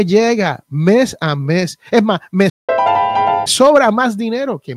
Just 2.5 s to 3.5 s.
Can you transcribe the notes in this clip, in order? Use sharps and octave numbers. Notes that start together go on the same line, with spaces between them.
C5 E5
G5 B5
F5 A5
G5 B5
G5 B5
F5 A5